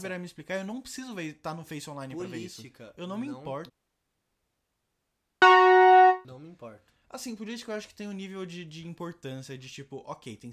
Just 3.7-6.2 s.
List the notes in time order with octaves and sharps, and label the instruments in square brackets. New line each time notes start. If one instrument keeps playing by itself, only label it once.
[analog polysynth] F#4 A#5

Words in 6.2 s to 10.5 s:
Não me importo. Assim, política eu acho que tem um nível de, de importância de tipo, ok, tem